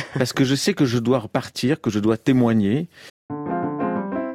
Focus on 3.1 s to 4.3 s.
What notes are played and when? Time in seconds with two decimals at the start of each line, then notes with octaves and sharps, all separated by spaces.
3.30 D3
3.46 F3 G#3 C4 F4
3.62 D3
3.79 F3 G#3 C4 F4
3.95 G3
4.12 C4 E4